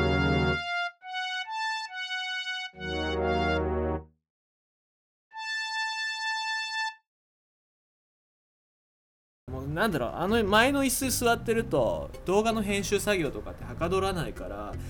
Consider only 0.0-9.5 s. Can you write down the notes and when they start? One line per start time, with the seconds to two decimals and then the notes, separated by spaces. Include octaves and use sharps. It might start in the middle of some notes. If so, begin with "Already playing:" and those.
Already playing: D#2 C#3 F#3 F5
1.03 F#5
1.46 A5
1.89 F#5
2.75 D#2 D#3 F#3 F#5
3.18 F5
5.33 A5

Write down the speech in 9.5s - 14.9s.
もうなんだろう。あの前の椅子座ってると動画の編集作業とかってはかどらないから